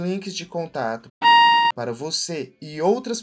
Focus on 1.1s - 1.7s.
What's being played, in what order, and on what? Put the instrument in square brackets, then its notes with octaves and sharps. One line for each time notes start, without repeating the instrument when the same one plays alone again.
[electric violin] A#5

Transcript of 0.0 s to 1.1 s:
links de contato